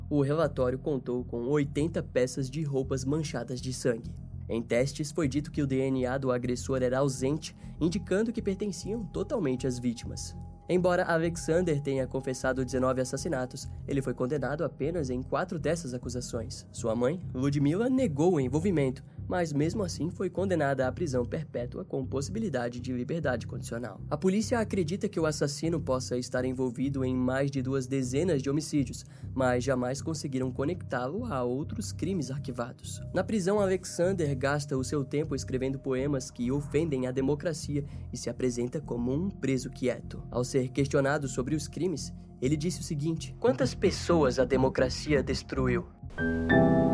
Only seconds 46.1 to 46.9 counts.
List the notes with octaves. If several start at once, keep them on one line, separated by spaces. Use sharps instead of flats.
E2 G6
C3 E3 G3 A6